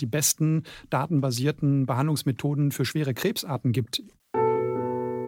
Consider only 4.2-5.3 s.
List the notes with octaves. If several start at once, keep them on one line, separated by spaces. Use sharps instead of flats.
B2 A4
B2
B2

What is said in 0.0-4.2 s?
besten datenbasierten Behandlungsmethoden für schwere Krebsarten gibt,